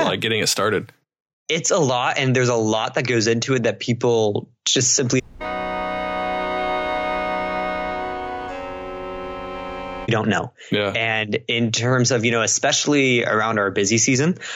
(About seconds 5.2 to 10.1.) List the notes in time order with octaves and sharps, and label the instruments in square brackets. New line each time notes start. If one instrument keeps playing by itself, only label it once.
[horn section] F#2 F#3 B3 D#4 F#4
F#2 F#3 C4